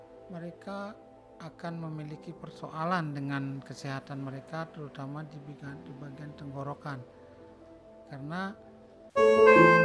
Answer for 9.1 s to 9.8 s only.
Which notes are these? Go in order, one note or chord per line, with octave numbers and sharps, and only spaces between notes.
A3 C#5
A3
C5
E3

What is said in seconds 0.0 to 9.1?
mereka akan memiliki persoalan dengan kesehatan mereka terutama di bagian, di bagian tenggorokan. Karena